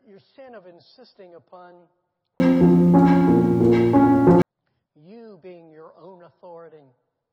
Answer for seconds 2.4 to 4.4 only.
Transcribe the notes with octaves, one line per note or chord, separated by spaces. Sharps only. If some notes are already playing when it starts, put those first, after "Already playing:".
Already playing: F3 C4
F3
C#4
A#2
A#2
C#4
F3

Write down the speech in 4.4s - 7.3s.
you being your own authority,